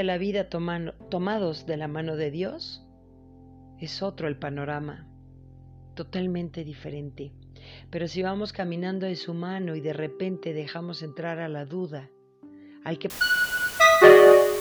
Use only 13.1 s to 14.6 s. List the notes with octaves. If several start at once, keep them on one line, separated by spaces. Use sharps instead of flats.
F#6
E5 D#6 B6
F#4 G#4 D5 D#5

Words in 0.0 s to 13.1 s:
la vida tomados de la mano de Dios, es otro el panorama, totalmente diferente. Pero si vamos caminando de su mano y de repente dejamos entrar a la duda, al qué